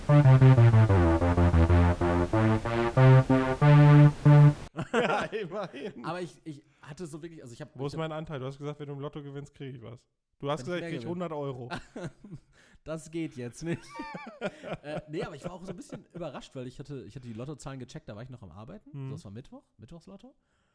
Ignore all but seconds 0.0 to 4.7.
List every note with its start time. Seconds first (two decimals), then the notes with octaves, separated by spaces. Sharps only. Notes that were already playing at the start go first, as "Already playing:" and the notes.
0.09 D3
0.24 C3
0.41 C3
0.57 A#2
0.73 A2
0.89 G2
0.97 F2
1.05 E2
1.21 F2
1.37 F2
1.53 E2
1.69 F2
2.01 F2
2.33 A2
2.65 A#2
2.97 C3
3.30 C3
3.61 D3
4.25 D3